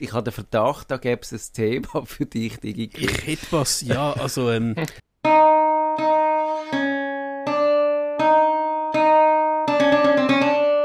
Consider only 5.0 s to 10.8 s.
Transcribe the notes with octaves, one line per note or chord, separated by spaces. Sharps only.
D#4
D#4
C#4
D4
D#4
D#4
D4
C#4
D4
C#4
C4
C#4
D4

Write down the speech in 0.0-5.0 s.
Ich habe den Verdacht, da gäbe es ein Thema für dich, Digi. Ich hätte was, ja, also ähm,